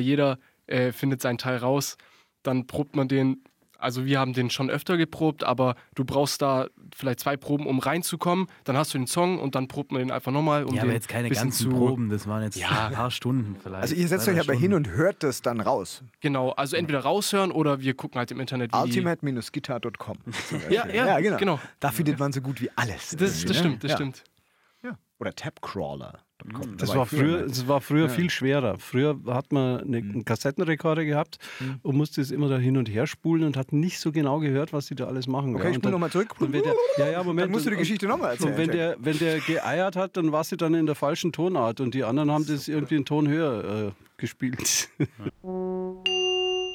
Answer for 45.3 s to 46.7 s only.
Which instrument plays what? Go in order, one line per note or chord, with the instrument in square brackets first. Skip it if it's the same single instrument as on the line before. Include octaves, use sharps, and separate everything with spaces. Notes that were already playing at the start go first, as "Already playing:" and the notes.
[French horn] F#3
[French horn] F#4 [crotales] F7